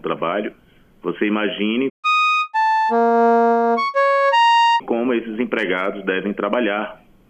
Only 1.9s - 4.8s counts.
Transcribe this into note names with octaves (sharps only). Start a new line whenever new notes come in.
D#6
A5
A#3
C#6
C#5
A#5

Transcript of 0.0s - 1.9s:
trabalho. Você imagine